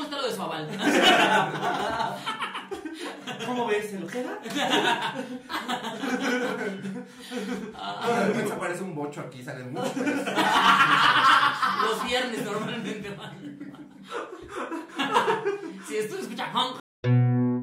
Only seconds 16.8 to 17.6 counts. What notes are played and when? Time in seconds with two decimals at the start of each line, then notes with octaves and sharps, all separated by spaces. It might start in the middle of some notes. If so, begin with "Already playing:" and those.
17.04 B2